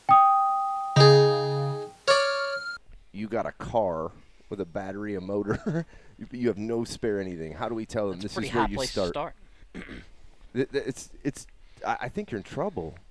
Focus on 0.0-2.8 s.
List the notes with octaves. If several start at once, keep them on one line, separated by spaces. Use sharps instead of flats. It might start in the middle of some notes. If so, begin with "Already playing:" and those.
G5 D#6
C#3 D#4 G#4
C#5 D5 F6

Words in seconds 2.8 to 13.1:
you got a car with a battery, a motor, you, you have no spare anything. How do we tell them a this is where you start? start. Th- It's it's. I I think you're in trouble.